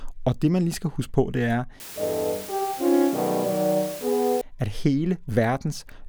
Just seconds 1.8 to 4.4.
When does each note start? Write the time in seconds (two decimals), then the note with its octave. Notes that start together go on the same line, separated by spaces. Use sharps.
1.97 E2 G2 A4 D#5
2.48 G4
2.79 C4 C#4 D#4 F4
3.12 B2 D#3 F#3 G3 A3
3.44 D#3 F#3 D5
4.02 B3 G#4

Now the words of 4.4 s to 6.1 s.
at hele verdens